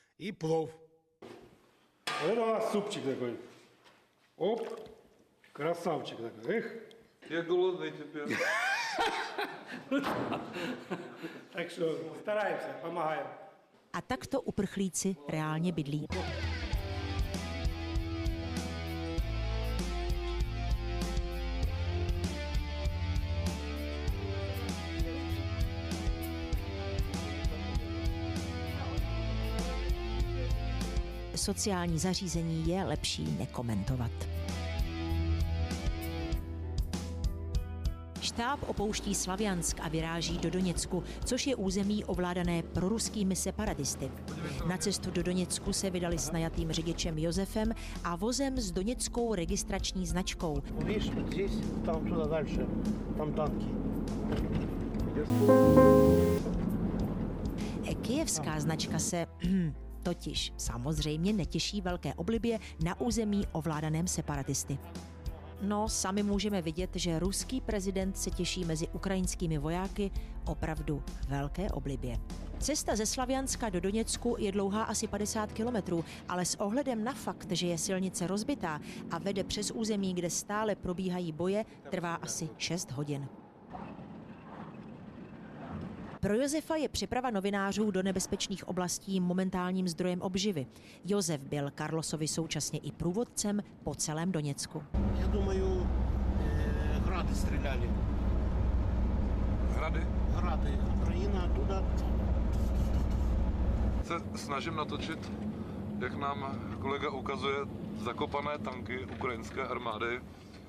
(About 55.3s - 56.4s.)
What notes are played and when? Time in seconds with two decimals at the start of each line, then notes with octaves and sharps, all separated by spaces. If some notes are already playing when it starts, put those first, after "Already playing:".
Already playing: A2 B3
55.41 G#3
55.48 C4
55.63 D#2
55.77 C4
55.85 G#3
56.06 F2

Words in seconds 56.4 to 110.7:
Kijevská značka se totiž samozřejmě netěší velké oblibě na území ovládaném separatisty. No, sami můžeme vidět, že ruský prezident se těší mezi ukrajinskými vojáky opravdu velké oblibě. Cesta ze Slavianska do Doněcku je dlouhá asi 50 kilometrů, ale s ohledem na fakt, že je silnice rozbitá a vede přes území, kde stále probíhají boje, trvá asi 6 hodin. Pro Josefa je přeprava novinářů do nebezpečných oblastí momentálním zdrojem obživy. Josef byl Karlosovi současně i průvodcem po celém Doněcku. Я думаю, э, грады стреляли. Hrady? Грады. Украина туда. Se snažím natočit, jak nám kolega ukazuje, zakopané tanky ukrajinské armády.